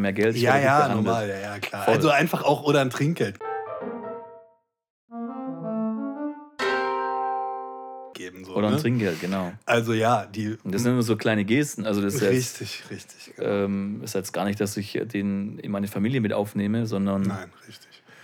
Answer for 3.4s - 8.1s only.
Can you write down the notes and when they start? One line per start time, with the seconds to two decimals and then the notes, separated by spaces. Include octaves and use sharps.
3.41 A4 A#4 G5
3.66 C5 D#5 E5 D6
3.81 G#3 A#3 B3 G#4 A#4
4.03 A#4 E5 A#5
5.12 A#3
5.28 C4
5.48 E3
5.62 A3
5.96 C#4
6.15 D4
6.59 C4 G4 A4 A#4